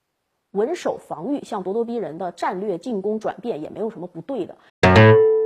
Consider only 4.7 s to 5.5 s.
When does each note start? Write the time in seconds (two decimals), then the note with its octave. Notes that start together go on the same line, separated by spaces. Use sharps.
4.83 F#2
4.96 A2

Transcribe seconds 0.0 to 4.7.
稳守防御向咄咄逼人的战略进攻转变也没有什么不对的。